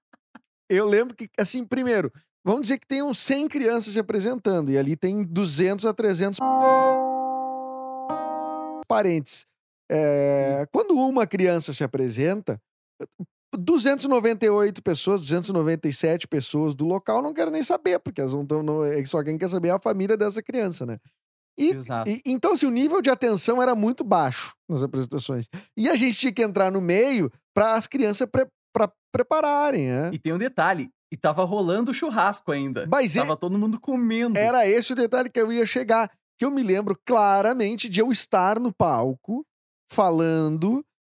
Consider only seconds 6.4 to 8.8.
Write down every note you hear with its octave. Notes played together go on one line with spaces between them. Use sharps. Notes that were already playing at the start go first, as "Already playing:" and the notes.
Already playing: C4 D#4
C5
D#4